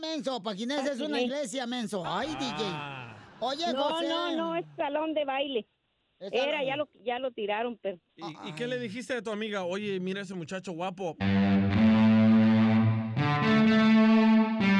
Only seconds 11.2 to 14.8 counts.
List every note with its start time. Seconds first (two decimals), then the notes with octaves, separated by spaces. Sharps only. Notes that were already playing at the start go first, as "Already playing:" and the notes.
Already playing: G2
11.70 G2
11.76 A2
13.18 D3
13.42 A3
13.66 A3
14.61 G3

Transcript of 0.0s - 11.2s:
menso, Paquinés es una Paquinés. iglesia, menso. Ay, DJ. Oye, no, José. no, no, es salón de baile. Era, ya lo, ya lo tiraron, pero... ¿Y, y qué le dijiste a tu amiga? Oye, mira ese muchacho guapo,